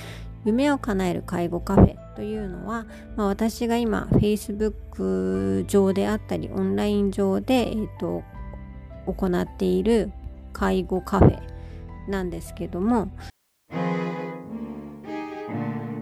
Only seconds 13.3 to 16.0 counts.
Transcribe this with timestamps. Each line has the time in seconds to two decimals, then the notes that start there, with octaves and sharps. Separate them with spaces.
13.70 D#3 F3 C4 G#4 B4
14.45 D2 A#3
15.05 D#4 G4 G#4
15.48 A#2 D3 A3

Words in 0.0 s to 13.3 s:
夢を叶える介護カフェというのは、まあ、私が今 Facebook 上であったりオンライン上で、えーと、行っている介護カフェなんですけども